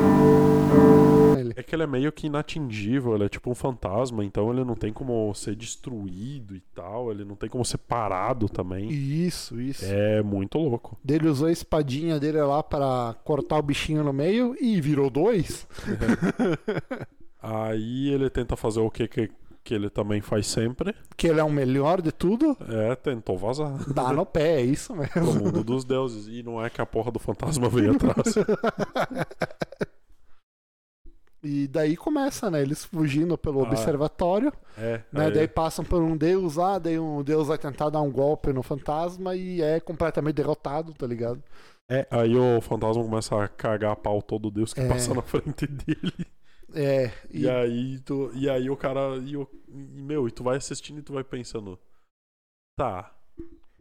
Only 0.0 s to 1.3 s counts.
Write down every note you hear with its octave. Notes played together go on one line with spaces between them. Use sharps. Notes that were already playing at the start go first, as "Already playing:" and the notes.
Already playing: G1 F2 D3 G3
G1 F2 D3 G3